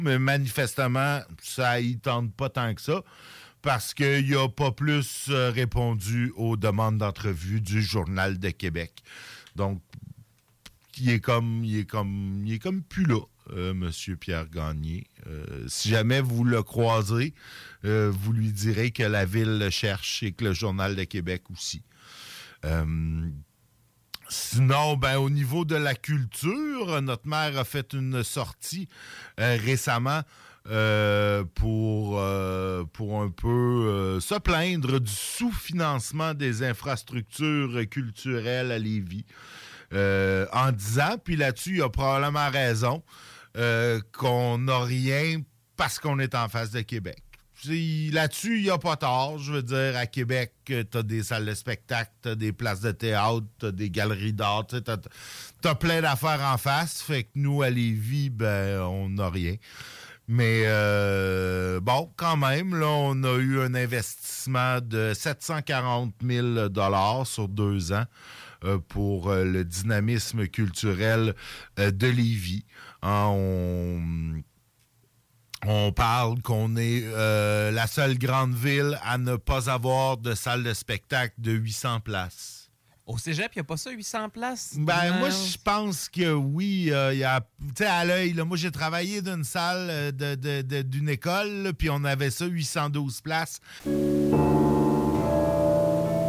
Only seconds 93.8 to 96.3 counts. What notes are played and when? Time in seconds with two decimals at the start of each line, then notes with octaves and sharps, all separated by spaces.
93.86 D2 C#5
94.32 G1 D#2 G4 E7
95.14 A2 C3 E3 D4 G#4
96.05 A3